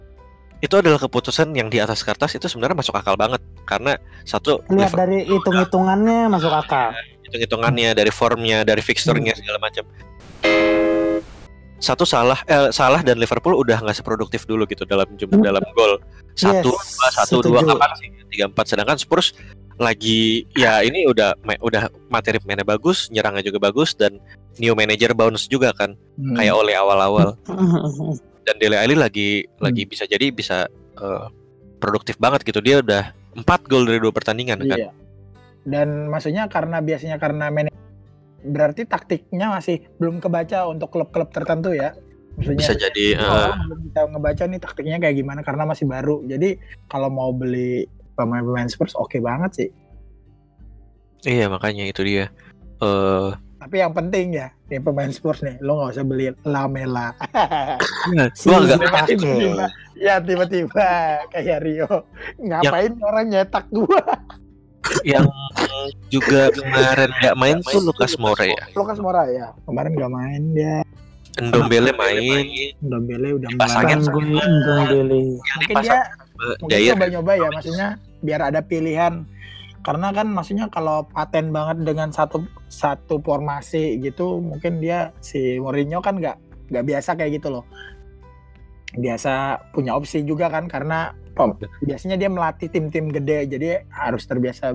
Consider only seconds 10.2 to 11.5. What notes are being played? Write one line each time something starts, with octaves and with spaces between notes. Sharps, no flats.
E4 G#4 C5 D#5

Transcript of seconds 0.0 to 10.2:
Itu adalah keputusan yang di atas kertas itu sebenarnya masuk akal banget karena satu Lihat Liverpool dari hitung-hitungannya masuk akal. hitung-hitungannya dari formnya dari fixturnya segala macam